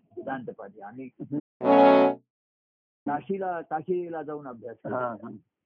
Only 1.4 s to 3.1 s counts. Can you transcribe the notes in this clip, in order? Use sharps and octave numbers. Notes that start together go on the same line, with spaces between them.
B2 F#3 A3 C#4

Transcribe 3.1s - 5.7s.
काशीला काशीला जाऊन अभ्यास हा, केला.